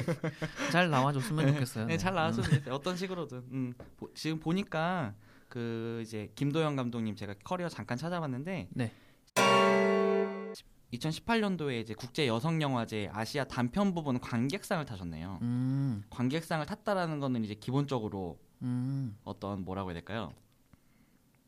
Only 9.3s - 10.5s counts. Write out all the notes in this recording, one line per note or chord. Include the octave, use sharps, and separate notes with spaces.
G3 A3 C#4 A#4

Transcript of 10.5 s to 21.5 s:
2018년도에 이제 국제 여성 영화제 아시아 단편 부분 관객상을 타셨네요. 음, 관객상을 탔다라는 거는 이제 기본적으로 음, 어떤 뭐라고 해야 될까요?